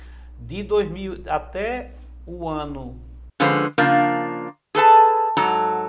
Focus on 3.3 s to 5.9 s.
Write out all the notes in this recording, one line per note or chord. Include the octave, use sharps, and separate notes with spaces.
D3 F3 G#3 C#4 B4 C5
C#3 F3 A#3 D4 F4 A#4
G#4 A4 B4 A5
G#2 F#3 A4 A#5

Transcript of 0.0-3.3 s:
De 2000 até o ano